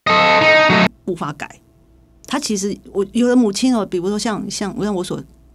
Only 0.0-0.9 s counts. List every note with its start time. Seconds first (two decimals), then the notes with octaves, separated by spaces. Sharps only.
0.07 A4 D#5
0.41 D#4
0.70 F#3 A3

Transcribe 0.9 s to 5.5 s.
无法改。他其实我有的母亲哦，比如说像像我我所